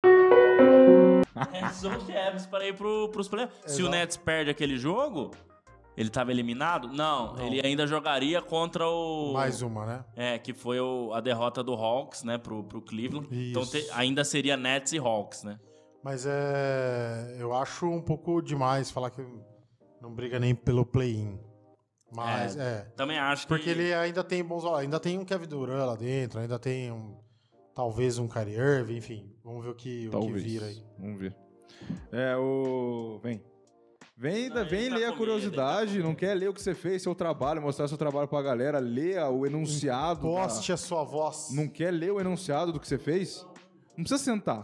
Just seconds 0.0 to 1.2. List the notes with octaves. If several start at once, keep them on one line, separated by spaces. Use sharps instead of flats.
F#4
B4
C4
F#3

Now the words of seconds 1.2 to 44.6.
Nets ou Cavs para ir pro, pros playoffs. Se o. Nets perde aquele jogo, ele tava eliminado? Não, Não. ele ainda jogaria contra o. Mais uma, né? É, que foi o- a derrota do Hawks, né, pro, pro Cleveland. Então Isso. te- ainda seria Nets e Hawks, né? Mas é. Eu acho um pouco demais falar que não briga nem pelo play-in. Mas é. Também acho que. Porque ele ainda tem bons. Ainda tem um Kevin Durant lá dentro, ainda tem um. Talvez um Kyrie Irving, enfim. Vamos ver o que, o que Talvez. vira aí. Vamos ver. É, o. Vem. Vem, Não, vem tá ler a com curiosidade, medo, tá não quer ler o que você fez, seu trabalho, mostrar seu trabalho pra galera, leia o enunciado. da- Poste a sua voz. Não quer ler o enunciado do que você fez? Não precisa sentar,